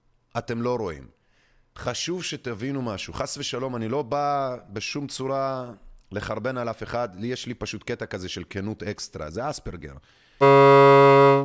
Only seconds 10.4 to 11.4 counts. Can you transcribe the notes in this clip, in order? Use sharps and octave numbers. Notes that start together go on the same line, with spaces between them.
C#3